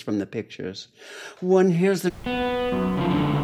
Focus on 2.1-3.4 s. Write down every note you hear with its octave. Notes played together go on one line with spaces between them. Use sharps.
B3
F#2
C#3 F3
C#2 D3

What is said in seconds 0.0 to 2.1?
from the pictures, one hears the